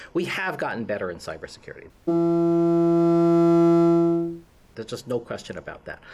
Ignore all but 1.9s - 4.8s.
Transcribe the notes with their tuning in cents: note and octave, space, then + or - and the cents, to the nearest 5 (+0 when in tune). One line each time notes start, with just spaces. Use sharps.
E3 +40